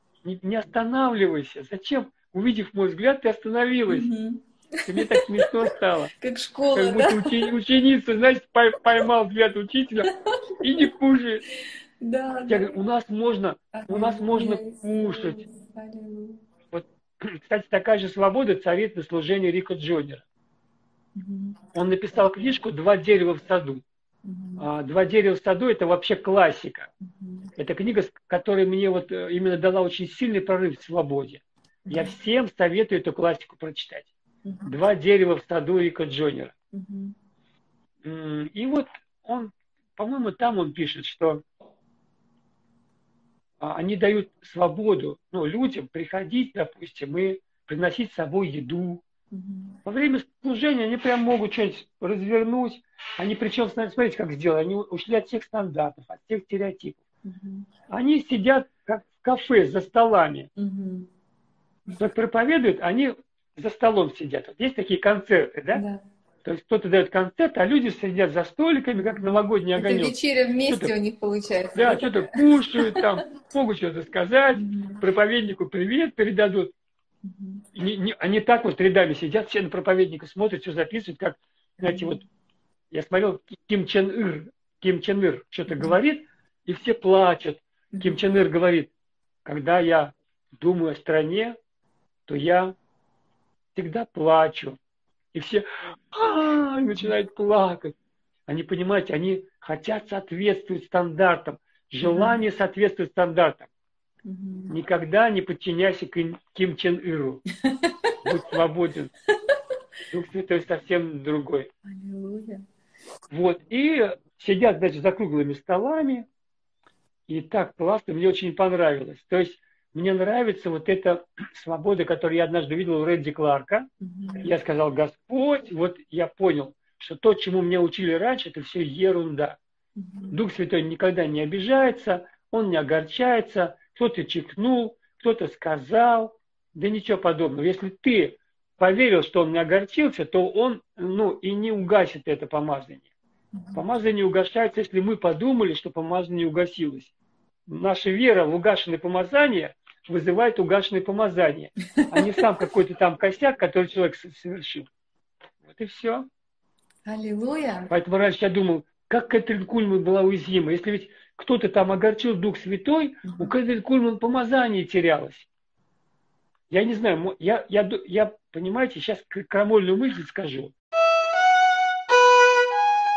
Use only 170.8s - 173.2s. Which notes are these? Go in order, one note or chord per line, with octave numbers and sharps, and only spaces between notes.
E5
F#5
B4
G#5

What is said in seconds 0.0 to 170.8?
Не, не останавливайся. Зачем? Увидев мой взгляд, ты остановилась. Угу. И мне так смешно стало. Как школа, Как будто да? учени, ученица, знаете, поймал взгляд учителя и не кушает. Да, Я да. говорю, у нас можно, у нас можно кушать. Вот, кстати, такая же свобода царит на служении Рика Джонера. Угу. Он написал книжку «Два дерева в саду». Угу. «Два дерева в саду»– это вообще классика. Угу. Это книга, которая мне вот э, именно дала очень сильный прорыв в свободе. Угу. Я всем советую эту классику прочитать. Угу. «Два дерева в саду» Рика Джонера. Угу. И вот он, по-моему, там он пишет, что а, они дают свободу ну, людям приходить, допустим, и приносить с собой еду, во время служения они прям могут что-нибудь развернуть. Они причем, смотрите, как сделали, они ушли от всех стандартов, от всех стереотипов. Они сидят как в кафе за столами. Как проповедуют, они за столом сидят. Вот есть такие концерты, да? Да. То есть кто-то дает концерт, а люди сидят за столиками, как новогодний Это огонек. вечеря вместе у них получается. Да, что-то кушают там, могут что-то сказать, проповеднику привет передадут. Не, не, они так вот рядами сидят, все на проповедника смотрят, все записывают, как, знаете, вот я смотрел, Ким Чен Ир, Ким Чен Ир что-то говорит, и все плачут. Ким Чен Ир говорит, когда я думаю о стране, то я всегда плачу. И все а, начинают плакать. Они, понимаете, они хотят соответствовать стандартам, желание соответствовать стандартам. Угу. Никогда не подчиняйся Ким Чен Иру. Будь свободен. Дух Святой совсем другой. Аллилуйя. Вот. И сидят, значит, за круглыми столами. И так классно, мне очень понравилось. То есть мне нравится вот эта свобода, которую я однажды видел у Редди Кларка. Угу. Я сказал, Господь, вот я понял, что то, чему меня учили раньше, это все ерунда. Угу. Дух Святой никогда не обижается, он не огорчается, кто-то чихнул, кто-то сказал, да ничего подобного. Если ты поверил, что он не огорчился, то он ну, и не угасит это помазание. Помазание угашается, если мы подумали, что помазание угасилось. Наша вера в угашенное помазание вызывает угашенное помазание, а не сам какой-то там косяк, который человек совершил. Вот и все. Аллилуйя. Поэтому раньше я думал, как Кэтрин Кульман была уязвима. Если ведь кто-то там огорчил Дух Святой, у Кэтрин Кульман помазание терялось. Я не знаю, я, я, я понимаете, сейчас крамольную мысль скажу.